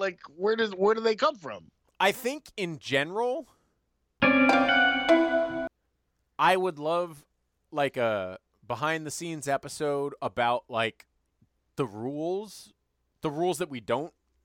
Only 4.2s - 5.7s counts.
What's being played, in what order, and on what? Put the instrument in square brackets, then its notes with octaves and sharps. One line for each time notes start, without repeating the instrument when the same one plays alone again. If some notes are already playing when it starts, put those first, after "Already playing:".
[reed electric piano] C4 G#6 [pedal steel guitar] C#4 D5
[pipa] F5 G5
[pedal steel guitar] F#5
[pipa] E4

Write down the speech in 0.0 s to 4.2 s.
Like where does where do they come from? I think in general,